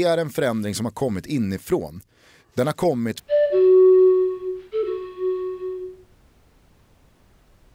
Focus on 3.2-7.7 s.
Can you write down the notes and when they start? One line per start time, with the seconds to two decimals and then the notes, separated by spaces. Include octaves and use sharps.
3.30 D5
3.52 F#4
4.73 A4
4.85 F#4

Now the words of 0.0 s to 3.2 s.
är en förändring som har kommit inifrån. Den har kommit